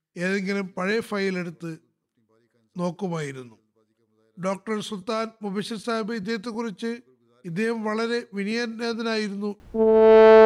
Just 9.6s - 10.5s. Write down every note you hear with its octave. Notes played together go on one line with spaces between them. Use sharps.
A3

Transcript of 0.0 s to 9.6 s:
ഏതെങ്കിലും പഴയ ഫയൽ എടുത്ത് നോക്കുമായിരുന്നു. ഡോക്ടർ സുൽത്താൻ മുബഷിർ സാഹിബ് ഇദ്ദേഹത്തെക്കുറിച്ച് ഇദ്ദേഹം വളരെ വിനയനായിരുന്നു